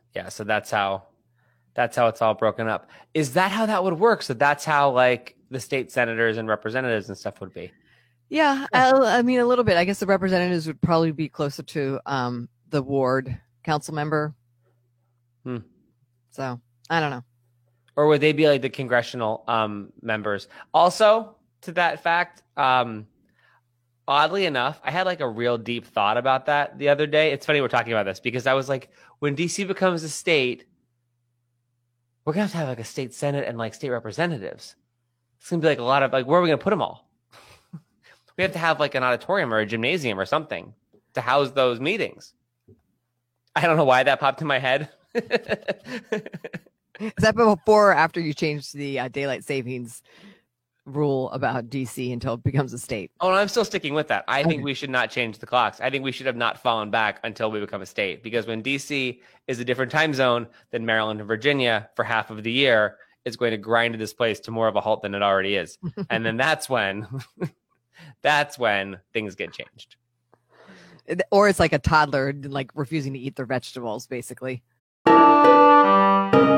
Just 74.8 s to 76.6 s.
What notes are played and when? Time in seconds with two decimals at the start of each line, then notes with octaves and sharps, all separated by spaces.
75.07 D4 E4 A#4 A5
75.44 B4
75.83 G3
76.33 C#2 C#4 A#4 D#5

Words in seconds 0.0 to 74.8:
Yeah, so that's how that's how it's all broken up. Is that how that would work? So that's how like the state senators and representatives and stuff would be. Yeah, I, I mean a little bit. I guess the representatives would probably be closer to um the ward council member. Hmm. So I don't know. Or would they be like the congressional um members? Also, to that fact, um oddly enough, I had like a real deep thought about that the other day. It's funny we're talking about this because I was like, when DC becomes a state, we're gonna have to have like a state senate and like state representatives. It's gonna be like a lot of like, where are we gonna put them all? we have to have like an auditorium or a gymnasium or something to house those meetings. I don't know why that popped in my head. Is that before or after you changed the uh, daylight savings rule about DC until it becomes a state. Oh, I'm still sticking with that. I think we should not change the clocks. I think we should have not fallen back until we become a state because when DC is a different time zone than Maryland and Virginia for half of the year, it's going to grind this place to more of a halt than it already is. and then that's when that's when things get changed. Or it's like a toddler like refusing to eat their vegetables, basically.